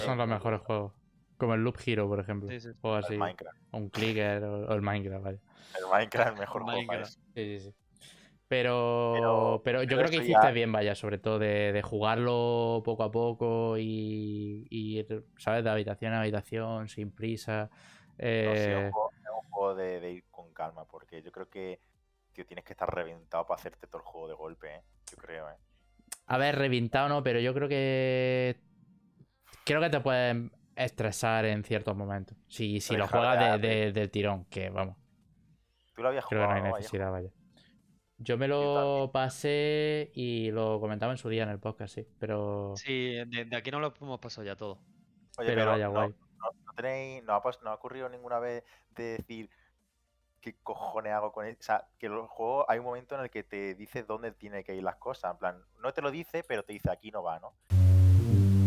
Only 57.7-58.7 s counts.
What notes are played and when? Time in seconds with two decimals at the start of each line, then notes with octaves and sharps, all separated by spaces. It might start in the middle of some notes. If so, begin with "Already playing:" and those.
Already playing: F#2
58.18 A#2
58.30 G2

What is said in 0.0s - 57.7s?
son los mejores juegos. Como el Loop Hero, por ejemplo. Sí, sí. O El así. Minecraft. O un clicker o, o el Minecraft, vaya. El Minecraft es el mejor juego para Minecraft. eso. Sí, sí, sí. Pero, Pero- pero, yo creo que hiciste ya- bien, vaya, sobre todo de, de jugarlo poco a poco y, y, ¿sabes? De habitación a habitación, sin prisa. No, sí, Eh, es un juego, es un juego de, de ir con calma. Porque yo creo que tío, tienes que estar reventado para hacerte todo el juego de golpe. ¿eh? Yo creo, ¿eh? A ver, reventado no, pero yo creo que. Creo que te pueden estresar en ciertos momentos. Si, si lo juegas de de- de- darle. del tirón, que vamos, Tú lo habías creo que no jugado, hay necesidad, vaya. Yo me lo pasé y lo comentaba en su día en el podcast, sí. Pero. Sí, de, de aquí no lo hemos pasado ya todo. Oye, pero pero, vaya no, guay. no- no tenéis, no ha, pas- no ha ocurrido ninguna vez de decir qué cojones hago con él. O sea, que el juego hay un momento en el que te dice dónde tiene que ir las cosas. En plan, no te lo dice, pero te dice aquí no va, ¿no?